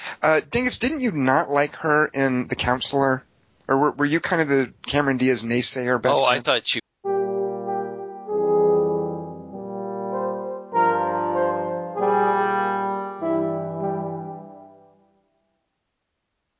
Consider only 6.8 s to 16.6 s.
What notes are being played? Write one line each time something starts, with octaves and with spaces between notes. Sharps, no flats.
A#2 G3 G4
G4
F2 E3 G3 G#4
A#2 G3
C5
G2 F3 A#4
C5
A#2 G#4
G3
G2 E3 G3 E4
G3